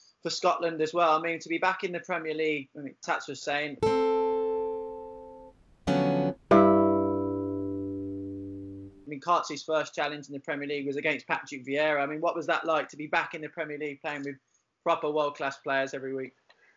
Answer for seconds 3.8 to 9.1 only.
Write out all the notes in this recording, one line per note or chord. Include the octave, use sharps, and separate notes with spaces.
C4 A4
D3 F3 F#3 B3 C#4
G2 E4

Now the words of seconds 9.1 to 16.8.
mean, Cartsy's first challenge in the Premier League was against Patrick Vieira. I mean, what was that like to be back in the Premier League playing with proper world class players every week?